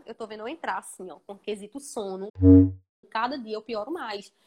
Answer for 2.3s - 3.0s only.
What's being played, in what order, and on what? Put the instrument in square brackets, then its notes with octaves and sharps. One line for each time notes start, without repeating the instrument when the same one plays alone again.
[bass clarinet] F#2